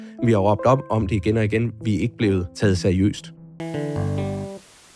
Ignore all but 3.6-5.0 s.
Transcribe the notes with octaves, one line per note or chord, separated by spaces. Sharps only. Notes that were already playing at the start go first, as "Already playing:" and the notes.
Already playing: E3
D3
G1
G3